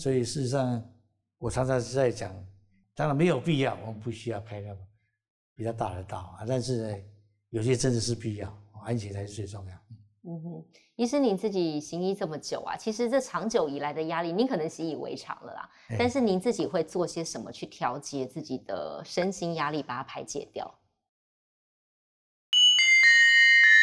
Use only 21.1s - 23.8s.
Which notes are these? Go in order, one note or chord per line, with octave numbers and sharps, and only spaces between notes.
F#7
C7
A#6
A6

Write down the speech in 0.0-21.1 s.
所以事实上，我常常是在讲，当然没有必要，我们不需要开那么比较大的刀啊。但是呢，有些真的是必要，安全才是最重要。嗯哼，医生，您自己行医这么久啊，其实这长久以来的压力，您可能习以为常了啦。但是您自己会做些什么去调节自己的身心压力，把它排解掉？